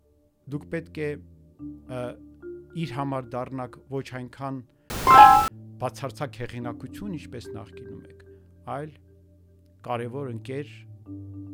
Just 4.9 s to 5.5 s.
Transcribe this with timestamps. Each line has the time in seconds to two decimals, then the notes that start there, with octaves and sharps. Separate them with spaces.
5.07 C6
5.11 E6
5.14 G5
5.18 G#5